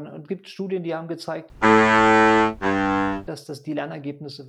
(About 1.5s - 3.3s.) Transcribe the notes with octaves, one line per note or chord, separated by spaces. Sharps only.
A2
G2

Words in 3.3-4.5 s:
dass das die Lernergebnisse